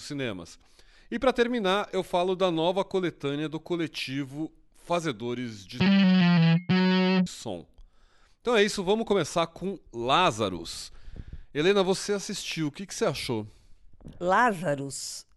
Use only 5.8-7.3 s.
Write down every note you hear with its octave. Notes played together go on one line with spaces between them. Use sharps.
F#3
G3
F#3
F3
E3
F#3